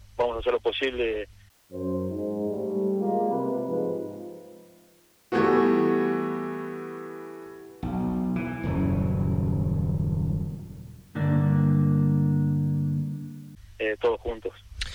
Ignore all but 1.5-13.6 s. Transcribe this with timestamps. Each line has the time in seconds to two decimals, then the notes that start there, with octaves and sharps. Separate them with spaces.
1.71 F#2 C5
2.10 G#2 G#3
2.50 A1 G3 A3
2.98 G3 G#3 A#3 F4
3.29 C3 B4
3.66 G#2 F3 G#3
5.32 E3 G3 A3 B3 F#4
7.83 B1
8.36 E3
8.63 D#1 F#2 C#3 F#3
11.15 G2 D3 A#3 D4